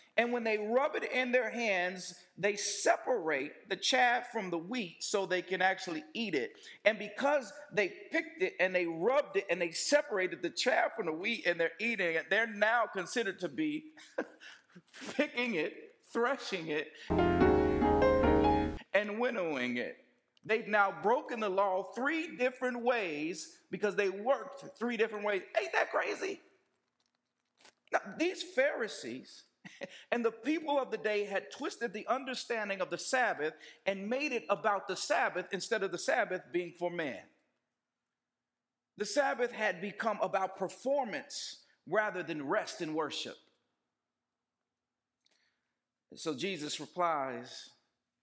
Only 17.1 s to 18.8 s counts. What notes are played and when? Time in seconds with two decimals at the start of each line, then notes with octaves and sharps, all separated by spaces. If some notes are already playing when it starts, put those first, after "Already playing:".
Already playing: F2 C3 F3 G#3 D#4
17.18 F4
17.40 D#2 C#3 G#3 D#4 F#4
17.81 D#2 C#3 G#3 D#4 G#4
18.02 C5
18.23 D#2 C#3 G#3 D#4 A#4
18.44 G#5